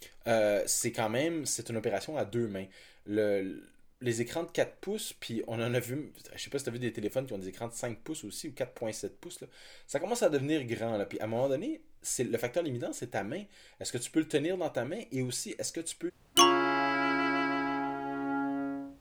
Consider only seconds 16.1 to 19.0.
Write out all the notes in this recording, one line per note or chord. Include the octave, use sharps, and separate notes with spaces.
C#3 C#4 E4 F4 A#5 C#6 F#7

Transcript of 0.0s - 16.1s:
euh, c'est quand même, c'est une opération à deux mains. Le, les écrans de 4 pouces, puis on en a vu, je sais pas si tu as vu des téléphones qui ont des écrans de 5 pouces aussi, ou 4.7 pouces, ça commence à devenir grand. Là. Puis à un moment donné, c'est le facteur limitant, c'est ta main. Est-ce que tu peux le tenir dans ta main, et aussi, est-ce que tu peux